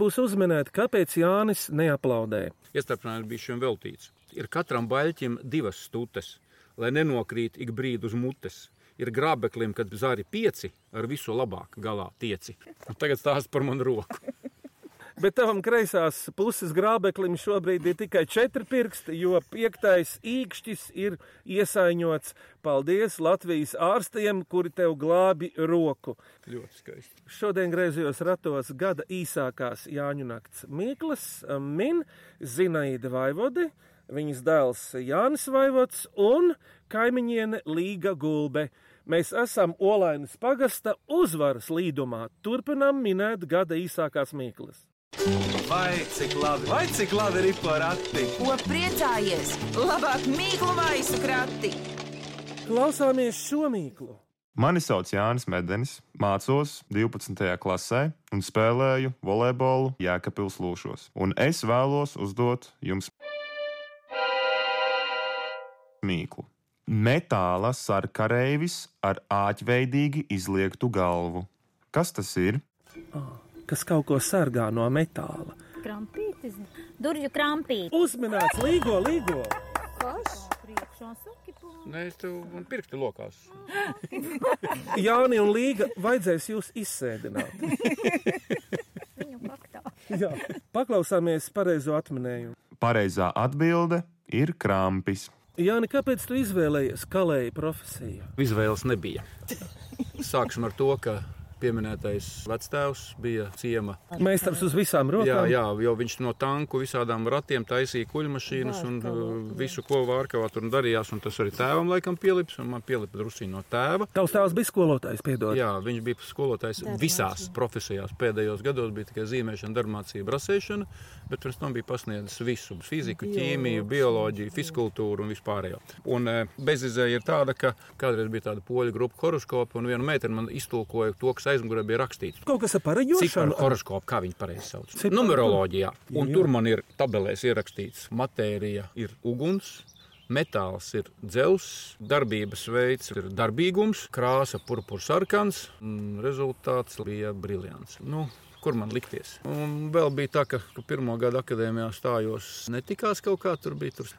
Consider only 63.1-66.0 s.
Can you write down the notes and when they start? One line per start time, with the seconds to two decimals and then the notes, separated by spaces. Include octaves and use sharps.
63.23 D5
64.11 B4 C5 D#5 G5 B5 F6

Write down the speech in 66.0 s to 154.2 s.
mīklu. Metāla sarkareivis ar āķveidīgi izliektu galvu. Kas tas ir? Kas kaut ko sargā no metāla? Krampītis, durvju krampītis. Uzminēts, līgo, līgo! Kas? Priekšā saki. Nē, es tev man pirksti lokās. Jāni un Līga, vajadzēs jūs izsēdināt. Jā, paklausāmies pareizo atminējumu. Pareizā atbilde ir krampis. Jāni, kāpēc tu izvēlējies kalēju profesiju? Izvēles nebija. Sāksim ar to, ka pieminētais vectēvs bija ciema. Meistars uz visām rokām. Jā, jā, jo viņš no tanku visādām ratiem taisīja kuģmašīnas un uh, visu, ko vārkavā tur darījās. Un tas arī tēvam laikam pielips, un man pielipa drusciņi no tēva. Tavs tēvs bija skolotājs, piedod. Jā, viņš bija skolotājs visās profesijās. Pēdējos gados bija tikai zīmēšana, darbmācība, rasēšana, bet pirms tam bija pasniedzis visu- fiziku, ķīmiju, bioloģiju, fiskultūru un vispārējo. Un eh, bezizēja ir tāda, ka kādreiz bija tāda poļu grupa horoskopa, un viena meitene man iztulkoja to, kas aizmugurē bija rakstīts. Kaut kas ar pareģošanu? Horoskopu, kā viņi pareizi sauc. Ciparu. Numeroloģijā. Un Jā. tur man ir tabelēs ierakstīts, matērija ir uguns. Metāls ir dzelzs, darbības veids ir darbīgums, krāsa purpurs sarkans, un rezultāts bija briljants. Nu, kur man likties? Un vēl bija tā, ka, ka pirmā gada akadēmijā stājos netikās kaut kā tur bija, tur,